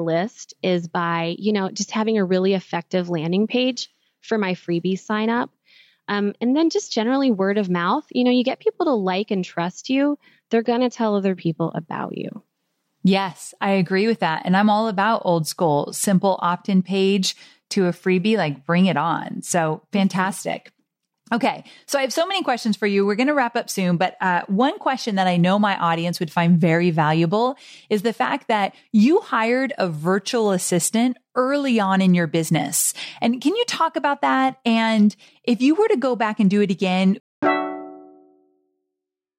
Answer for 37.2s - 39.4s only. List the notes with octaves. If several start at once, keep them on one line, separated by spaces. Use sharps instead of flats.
D4 F#4 E5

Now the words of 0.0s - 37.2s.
list is by, you know, just having a really effective landing page for my freebie sign up. Um, and then just generally word of mouth. You know, you get people to like and trust you, they're going to tell other people about you. Yes, I agree with that. And I'm all about old school, simple opt in page to a freebie, like bring it on. So fantastic. Okay. So I have so many questions for you. We're going to wrap up soon, but uh, one question that I know my audience would find very valuable is the fact that you hired a virtual assistant early on in your business. And can you talk about that? And if you were to go back and do it again,